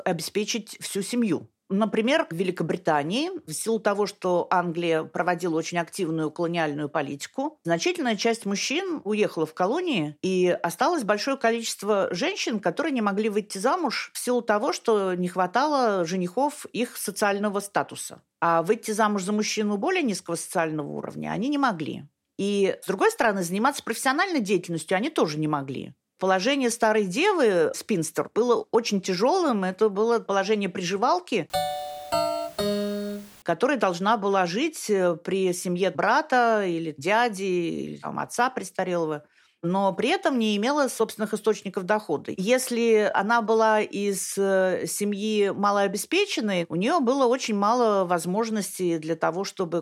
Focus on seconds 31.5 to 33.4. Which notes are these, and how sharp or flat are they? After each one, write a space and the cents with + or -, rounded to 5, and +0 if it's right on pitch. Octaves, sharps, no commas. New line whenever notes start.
D5 +0 F#5 +0
D#4 -25 E5 +35
G#3 -25 D#5 +0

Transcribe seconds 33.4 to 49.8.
которая должна была жить э, при семье брата или дяди, или там, отца престарелого но при этом не имела собственных источников дохода. Если она была из э, семьи малообеспеченной, у нее было очень мало возможностей для того, чтобы